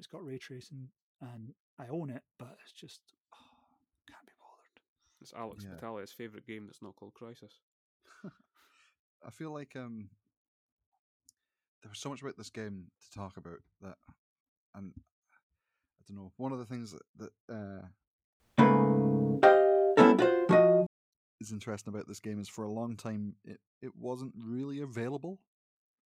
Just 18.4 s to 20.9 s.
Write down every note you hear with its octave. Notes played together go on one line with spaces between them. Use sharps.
G#2 C#3 A3 A#3 B4
G4 C5 D#5 F5 G5
G3 B3 C#4 E4 A4 A#4
F4 F#4 C5
F3 F#4 D#5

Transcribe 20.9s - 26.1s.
is interesting about this game is for a long time it it wasn't really available.